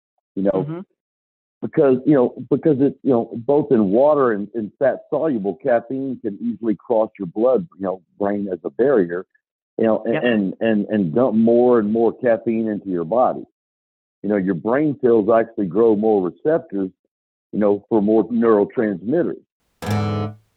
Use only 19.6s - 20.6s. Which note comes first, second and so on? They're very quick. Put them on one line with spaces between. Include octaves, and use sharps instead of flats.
E2 G#2 D3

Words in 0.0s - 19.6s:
you know, mm-hmm. Because, you know, because it, you know, both in water and, and fat soluble caffeine can easily cross your blood, you know, brain as a barrier, you know, yep. and, and, and dump more and more caffeine into your body you know, your brain cells actually grow more receptors, you know, for more neurotransmitters,